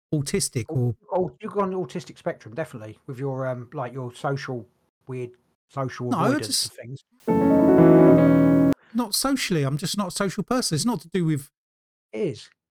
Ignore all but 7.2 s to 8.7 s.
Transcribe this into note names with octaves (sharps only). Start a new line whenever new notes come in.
F#1 E2 C#3 A3 A4
C#4
D#4
E4
F#3 F#4
E3 E4
D#4
C#4
E1 E2 C#3 E3 D#4
C#4
D#4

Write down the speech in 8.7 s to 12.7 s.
not socially. I'm just not a social person. It's not to do with It is.